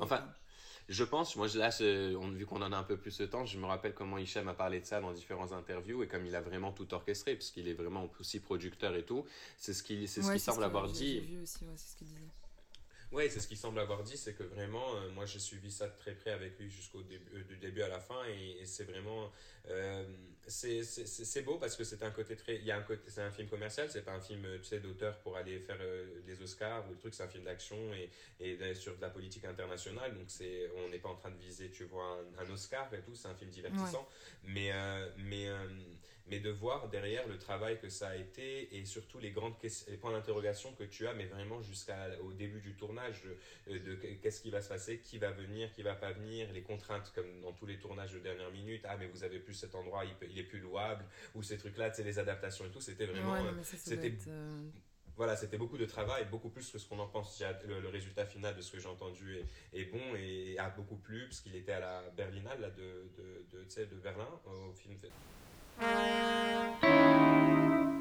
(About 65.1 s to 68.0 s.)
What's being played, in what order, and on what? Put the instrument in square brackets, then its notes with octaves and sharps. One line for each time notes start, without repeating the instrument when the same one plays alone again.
[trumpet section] G#3 A#3
[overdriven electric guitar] D#2 C#5 [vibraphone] C#4 C6 [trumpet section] D#4 [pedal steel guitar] E4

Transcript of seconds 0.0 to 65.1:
Enfin, je pense, moi là, on, vu qu'on en a un peu plus de temps, je me rappelle comment Hicham a parlé de ça dans différentes interviews et comme il a vraiment tout orchestré, parce qu'il est vraiment aussi producteur et tout, c'est ce qu'il ce qui semble avoir dit. Vu aussi, ouais, ce disait. Oui, c'est ce qu'il semble avoir dit, c'est que vraiment, euh, moi j'ai suivi ça de très près avec lui jusqu'au début, euh, du début à la fin, et, c'est vraiment, euh, c'est beau parce que c'est un côté très, il y a un côté, c'est un film commercial, c'est pas un film, tu sais, d'auteur pour aller faire les Oscars ou le truc, c'est un film d'action et, et sur de la politique internationale, donc c'est, on n'est pas en train de viser, tu vois, un, Oscar et tout, c'est un film divertissant, mais, mais mais de voir derrière le travail que ça a été et surtout les grandes les points d'interrogation que tu as, mais vraiment jusqu'au début du tournage, de, de qu'est-ce qui va se passer, qui va venir, qui va pas venir, les contraintes comme dans tous les tournages de dernière minute, ah mais vous avez plus cet endroit, il, il est plus louable, ou ces trucs-là, c'est les adaptations et tout, c'était vraiment... c'était euh, voilà, c'était beaucoup de travail, beaucoup plus que ce qu'on en pense. Le, résultat final de ce que j'ai entendu est, est, bon et a beaucoup plu, parce qu'il était à la Berlinale là, de, de, de, de Berlin, au film.